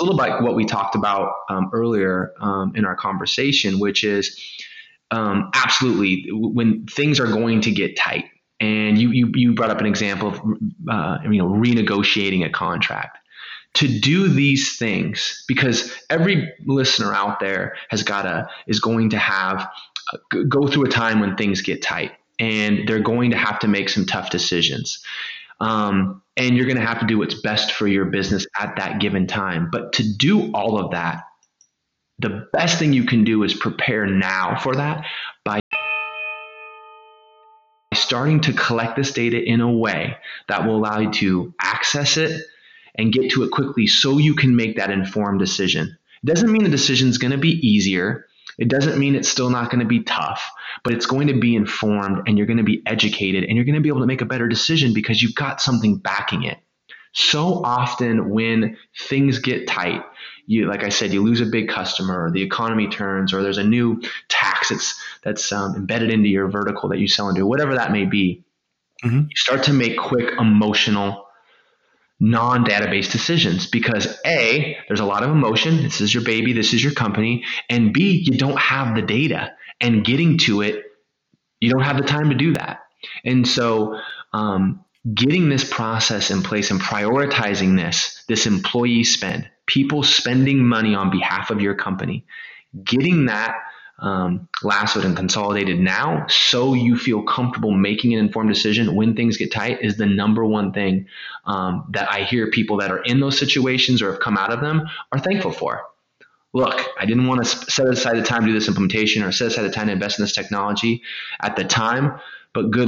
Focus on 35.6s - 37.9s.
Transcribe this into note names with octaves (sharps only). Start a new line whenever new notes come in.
A4 D#5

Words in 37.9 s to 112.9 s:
starting to collect this data in a way that will allow you to access it and get to it quickly so you can make that informed decision. It doesn't mean the decision is going to be easier. It doesn't mean it's still not going to be tough, but it's going to be informed and you're going to be educated and you're going to be able to make a better decision because you've got something backing it. So often when things get tight, you like I said, you lose a big customer, or the economy turns, or there's a new tax that's that's um, embedded into your vertical that you sell into, whatever that may be. Mm-hmm. You start to make quick emotional non-database decisions because a there's a lot of emotion. This is your baby. This is your company. And b you don't have the data. And getting to it you don't have the time to do that. And so um, getting this process in place and prioritizing this this employee spend people spending money on behalf of your company getting that um, lassoed and consolidated now so you feel comfortable making an informed decision when things get tight is the number one thing um, that I hear people that are in those situations or have come out of them are thankful for. Look, I didn't want to set aside the time to do this implementation or set aside the time to invest in this technology at the time, but good